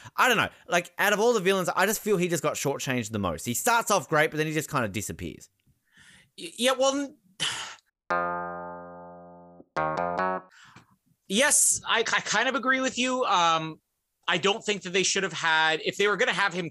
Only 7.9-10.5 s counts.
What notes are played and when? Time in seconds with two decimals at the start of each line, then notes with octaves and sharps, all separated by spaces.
8.10 F2 F3
9.77 D#2 D#3
9.97 F2 F3
10.18 F#2 F#3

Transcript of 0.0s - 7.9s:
I don't know. Like out of all the villains, I just feel he just got shortchanged the most. He starts off great, but then he just kind of disappears. Yeah, well,